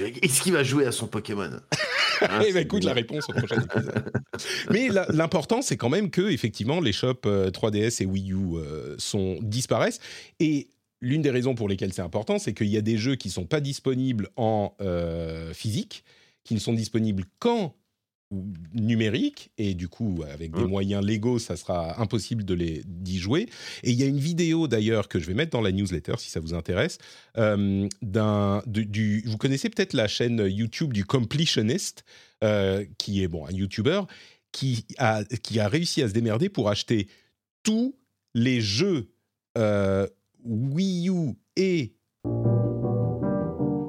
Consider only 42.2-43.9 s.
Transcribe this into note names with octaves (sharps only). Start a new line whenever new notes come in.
A#1
A#2 G3 B3 F#4
A#1
A#2 G3 B3 F#4
E2
D3 G3 A#3
E2
D3 G3 A#3